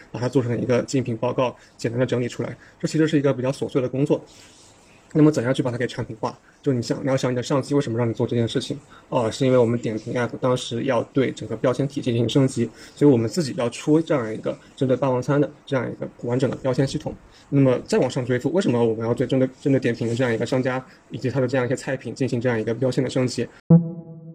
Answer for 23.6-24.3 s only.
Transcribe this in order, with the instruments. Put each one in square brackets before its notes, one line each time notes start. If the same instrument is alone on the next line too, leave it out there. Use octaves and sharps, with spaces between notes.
[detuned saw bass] E3